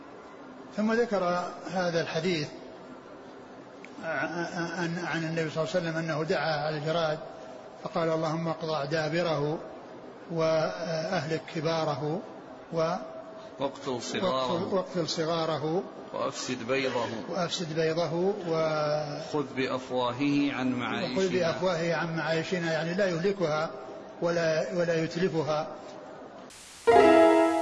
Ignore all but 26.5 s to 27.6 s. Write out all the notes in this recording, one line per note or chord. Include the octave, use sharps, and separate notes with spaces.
E4 G#4 A#4 E5 F5